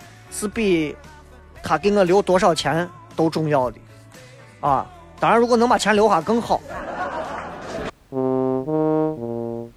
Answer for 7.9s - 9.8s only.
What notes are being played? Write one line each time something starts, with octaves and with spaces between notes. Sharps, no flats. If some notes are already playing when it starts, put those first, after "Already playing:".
C3
D#3
A#2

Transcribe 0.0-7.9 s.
是比他给我留多少钱都重要的啊。当然，如果能把钱留下更好。